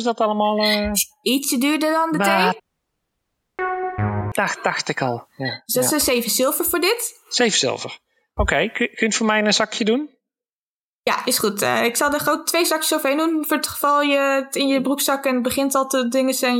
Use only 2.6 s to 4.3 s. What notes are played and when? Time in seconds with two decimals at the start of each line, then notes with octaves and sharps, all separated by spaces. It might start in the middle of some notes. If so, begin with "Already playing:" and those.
3.59 F#4
3.98 G#2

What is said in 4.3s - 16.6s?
dacht, dacht ik al. Ja, Dus dat ja. is 7 zilver voor dit. Zeven zilver. Oké, kun, kun je het voor mij in een zakje doen? Ja, is goed. Eh, ik zal er gewoon twee zakjes overheen doen. Voor het geval je het in je broekzak en het begint al te dingen zijn.